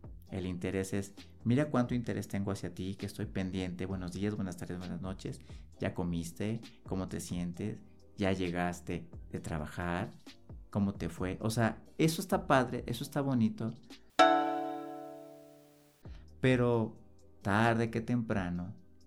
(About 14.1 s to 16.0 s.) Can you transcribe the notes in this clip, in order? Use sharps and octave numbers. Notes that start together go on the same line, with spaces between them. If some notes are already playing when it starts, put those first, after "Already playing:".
D3 E4 F#5